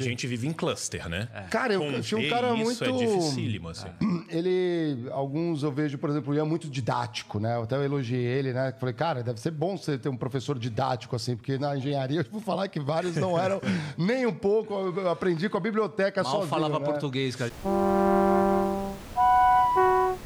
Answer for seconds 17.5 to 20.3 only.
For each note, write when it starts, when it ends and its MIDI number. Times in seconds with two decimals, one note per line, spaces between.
17.65 18.98 55
17.65 18.73 65
19.17 19.66 78
19.17 20.05 83
19.76 20.12 66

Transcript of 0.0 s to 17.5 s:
a gente vive em cluster, né? Cara, eu Conter achei um cara isso muito. é dificílimo, assim. Ele, alguns eu vejo, por exemplo, ele é muito didático, né? Eu até elogiei ele, né? Falei, cara, deve ser bom você ter um professor didático, assim, porque na engenharia eu vou falar que vários não eram nem um pouco. Eu aprendi com a biblioteca Mal sozinho. falava né? português, cara.